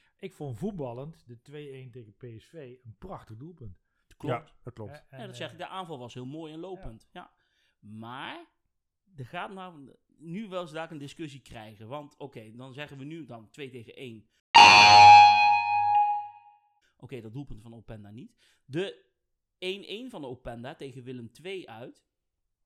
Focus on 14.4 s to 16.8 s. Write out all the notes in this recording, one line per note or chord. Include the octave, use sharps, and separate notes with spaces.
G#5 A#5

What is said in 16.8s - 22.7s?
Oké, dat doelpunt van Openda niet. De 1-1 van de Openda tegen Willem 2 uit.